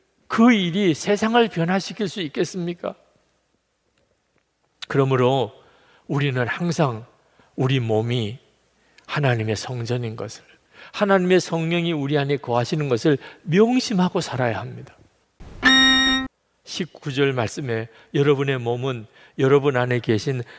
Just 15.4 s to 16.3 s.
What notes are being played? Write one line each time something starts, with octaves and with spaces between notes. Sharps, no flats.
C4 A#6